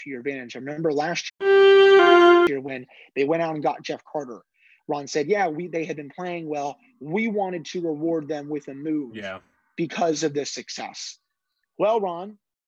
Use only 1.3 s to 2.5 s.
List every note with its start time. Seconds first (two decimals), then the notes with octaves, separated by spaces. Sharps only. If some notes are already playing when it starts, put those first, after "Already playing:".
1.43 G4
1.99 F4